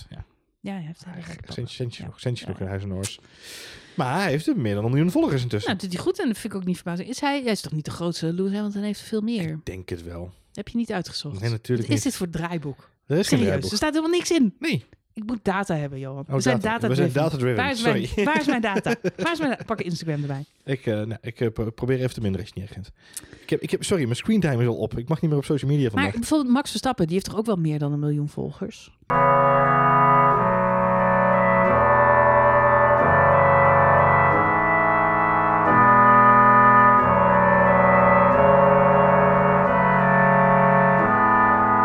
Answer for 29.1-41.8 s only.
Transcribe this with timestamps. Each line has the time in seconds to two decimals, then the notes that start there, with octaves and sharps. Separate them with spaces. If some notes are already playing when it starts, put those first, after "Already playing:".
Already playing: C#3 E3 B3 C#5
29.66 C#5
30.32 B2 F#3 A3
30.99 D5
31.33 E5
31.66 E2 B2 A3 D5
32.98 F#2 C#3 E3 A3 D5
33.32 E5
33.65 D5
33.98 E5
34.33 G#2 E3 A3
35.66 B2 G#3 B3 D5
36.99 E2 B2 F#3 A3 C#5
37.33 D5
37.66 E5
37.99 E5
38.32 E2 C#3 F#3 A3 C#5
39.66 C#3 F#3 A3 B4
39.99 D5
41.00 A2 G#3 B3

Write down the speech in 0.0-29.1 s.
Ja. Ja, hij heeft Centje, centje, Ja. nog, centje nog in huis en Norris. Maar hij heeft er meer dan een miljoen volgers intussen. Nou, dat doet hij goed en dat vind ik ook niet verbazing. Is hij, hij is toch niet de grootste Lewis Hamilton heeft veel meer. Ik denk het wel. Heb je niet uitgezocht? Nee, natuurlijk Wat is niet. dit voor draaiboek? Er is geen Serieus, draaiboek. er staat helemaal niks in. Nee. Ik moet data hebben, Johan. Oh, we zijn data. data We zijn data-driven, Waar, is mijn- sorry. waar is mijn data? Waar is mijn data? Pak Instagram erbij. Ik, nou, ik eh, pro- probeer even te minderen als je niet erg vindt. Ik heb, ik heb, sorry, mijn screentime is al op. Ik mag niet meer op social media vandaag. Maar bijvoorbeeld Max Verstappen, die heeft toch ook wel meer dan een miljoen volgers?